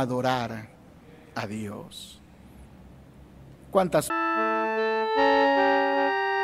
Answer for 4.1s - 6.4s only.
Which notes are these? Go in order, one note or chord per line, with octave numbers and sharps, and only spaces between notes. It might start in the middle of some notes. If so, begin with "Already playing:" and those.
Already playing: E4 A5
A3
A4
C#4 A#5
G4
G4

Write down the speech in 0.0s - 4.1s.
adorar a Dios. ¿Cuántas